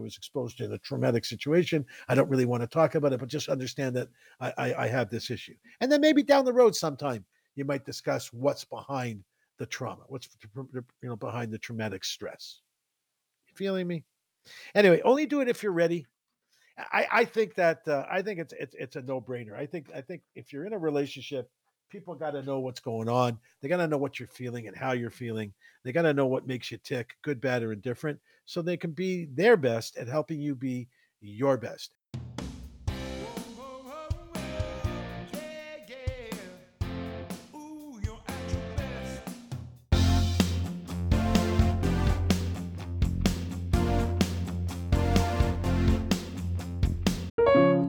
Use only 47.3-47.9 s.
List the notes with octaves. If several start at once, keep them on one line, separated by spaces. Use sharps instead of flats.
A#4
C#5
C#3 F3